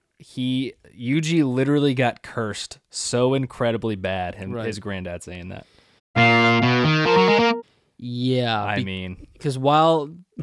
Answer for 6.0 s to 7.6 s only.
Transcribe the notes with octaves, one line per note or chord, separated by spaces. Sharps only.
A#2 F5
B2
D#3
F3 A#4
F#3
G#3
A#3